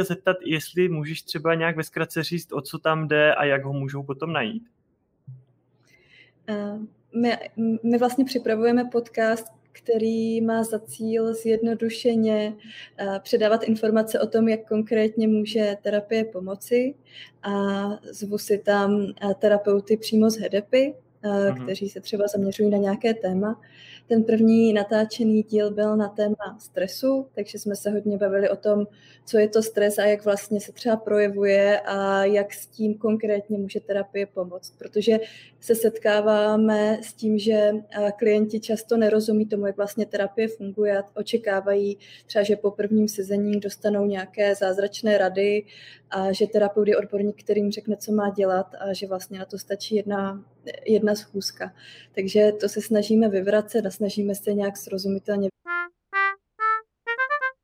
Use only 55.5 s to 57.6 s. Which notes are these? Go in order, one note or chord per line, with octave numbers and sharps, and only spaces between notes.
F4
G4
A4
A#4
C5
D5
C5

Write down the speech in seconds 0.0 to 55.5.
zeptat, jestli můžeš třeba nějak ve zkratce říct, o co tam jde a jak ho můžou potom najít. Uh, my, my vlastně připravujeme podcast který má za cíl zjednodušeně eh, předávat informace o tom, jak konkrétně může terapie pomoci a zvu si tam eh, terapeuty přímo z HEDEPy, mm-hmm. kteří se třeba zaměřují na nějaké téma. Ten první natáčený díl byl na téma stresu, takže jsme se hodně bavili o tom, co je to stres a jak vlastně se třeba projevuje a jak s tím konkrétně může terapie pomoct. Protože se setkáváme s tím, že klienti často nerozumí tomu, jak vlastně terapie funguje a očekávají třeba, že po prvním sezení dostanou nějaké zázračné rady a že terapeut je odborník, kterým řekne, co má dělat a že vlastně na to stačí jedna, jedna schůzka. Takže to se snažíme vyvracet a snažíme se nějak srozumitelně